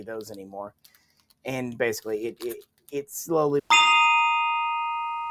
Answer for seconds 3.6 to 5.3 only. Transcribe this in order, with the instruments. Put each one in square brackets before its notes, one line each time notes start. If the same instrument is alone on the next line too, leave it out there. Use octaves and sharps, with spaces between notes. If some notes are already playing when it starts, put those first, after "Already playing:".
[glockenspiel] A#5 D#6 C7 D#7 F7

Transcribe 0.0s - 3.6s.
those anymore. And basically, it, it, it slowly,